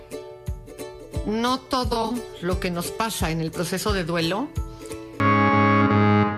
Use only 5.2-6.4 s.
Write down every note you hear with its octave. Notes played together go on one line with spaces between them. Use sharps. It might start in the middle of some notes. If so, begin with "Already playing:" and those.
Already playing: G#2 C#4
G#2
G#2